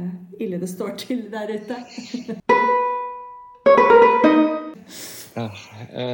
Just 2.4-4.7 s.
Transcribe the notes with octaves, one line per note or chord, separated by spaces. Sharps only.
B4
C#5
B4
A#4
B4
D#4 D#5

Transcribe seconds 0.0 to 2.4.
ille det står til der ute.